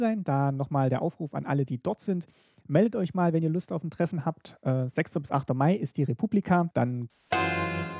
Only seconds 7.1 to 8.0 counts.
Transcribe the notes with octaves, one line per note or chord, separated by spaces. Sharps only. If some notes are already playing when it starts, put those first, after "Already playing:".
F#2 E3 F#3 G#3 F4 C5 F#5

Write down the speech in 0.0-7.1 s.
sein. Da nochmal der Aufruf an alle, die dort sind. Meldet euch mal, wenn ihr Lust auf ein Treffen habt. Äh, 6. bis 8. Mai ist die Republika. Dann